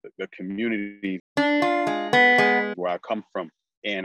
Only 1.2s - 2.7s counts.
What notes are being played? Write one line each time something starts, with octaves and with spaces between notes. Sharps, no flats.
D4
F4
G#3
B3
G#3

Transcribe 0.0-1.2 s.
the communities